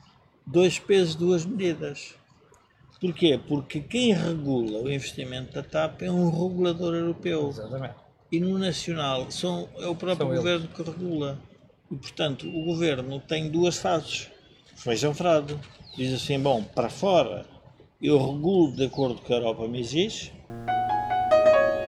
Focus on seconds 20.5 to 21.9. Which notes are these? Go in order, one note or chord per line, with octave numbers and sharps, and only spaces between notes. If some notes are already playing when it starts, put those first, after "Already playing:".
Already playing: A#2
F#5
G#5
F#5
D#5
D#5
C#5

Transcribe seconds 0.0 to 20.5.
dois pesos, duas medidas. Porquê? Porque quem regula o investimento da TAP é um regulador europeu. Exatamente. E no nacional são, é o próprio são governo eles. que regula. E, portanto, o governo tem duas fases. Feijão frado. Diz assim, bom, para fora eu regulo de acordo com o que a Europa me exige,